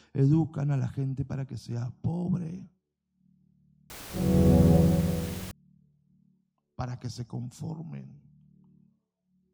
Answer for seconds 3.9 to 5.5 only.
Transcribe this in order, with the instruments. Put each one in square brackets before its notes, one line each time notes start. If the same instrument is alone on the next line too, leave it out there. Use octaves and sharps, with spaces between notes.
[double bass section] G1 E2 C#3 E3 F#3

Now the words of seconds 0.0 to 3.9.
educan a la gente para que sea pobre,